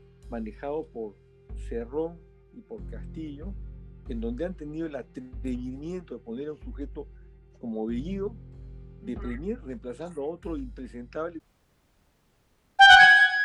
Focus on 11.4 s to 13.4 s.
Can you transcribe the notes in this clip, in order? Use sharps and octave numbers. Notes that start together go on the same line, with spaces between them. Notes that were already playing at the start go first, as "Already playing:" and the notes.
G5
F#5
G#6